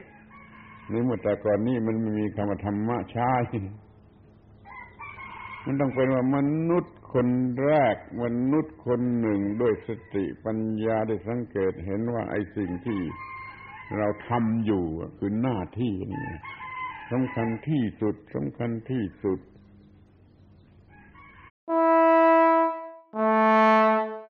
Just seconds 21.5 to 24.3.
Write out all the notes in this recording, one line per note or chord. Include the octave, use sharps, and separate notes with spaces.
E4
A3